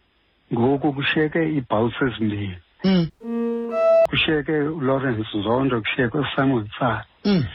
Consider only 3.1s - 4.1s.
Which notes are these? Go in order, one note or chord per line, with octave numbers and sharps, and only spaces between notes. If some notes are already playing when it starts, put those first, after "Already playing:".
A#3
E5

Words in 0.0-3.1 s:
ngoku kushiyeke iibhawusi ezimbini Mm.